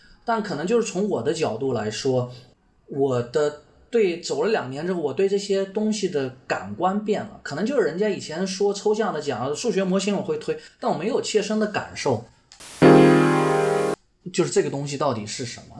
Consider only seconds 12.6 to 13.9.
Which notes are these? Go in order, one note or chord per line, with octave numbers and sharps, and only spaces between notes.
D#3 G3 C4 F4 G#4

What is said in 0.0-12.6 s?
但可能就是从我的角度来说，我的对走了两年之后，我对这些东西的感官变了。可能就是人家以前说抽象的讲数学模型我会推，但我没有切身的感受。